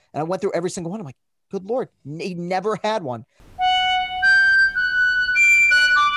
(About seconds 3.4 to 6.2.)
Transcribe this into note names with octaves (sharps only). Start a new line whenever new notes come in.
F#5
G6
F#6
D7
F#6
D6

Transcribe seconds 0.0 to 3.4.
And I went through every single one. I'm like, good lord, he never had one.